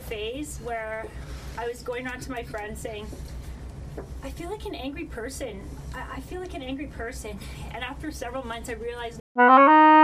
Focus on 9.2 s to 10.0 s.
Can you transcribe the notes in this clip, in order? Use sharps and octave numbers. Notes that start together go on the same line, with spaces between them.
B3
C4
C#4
D#4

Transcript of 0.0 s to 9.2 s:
phase where I was going around to my friends saying, I feel like an angry person. I, I feel like an angry person. And after several months, I realized